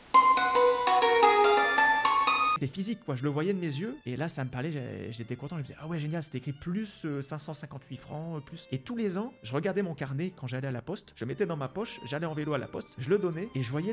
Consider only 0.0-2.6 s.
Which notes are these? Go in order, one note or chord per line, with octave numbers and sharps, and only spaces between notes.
C6
F#5
B4
F#4
A#4
G#4
F5
D5
A5
C#6
D#6